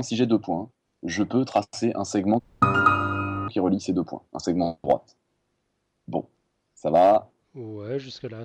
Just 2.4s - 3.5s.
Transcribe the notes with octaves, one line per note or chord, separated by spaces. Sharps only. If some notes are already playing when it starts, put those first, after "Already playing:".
G2 D#6
F6
D#6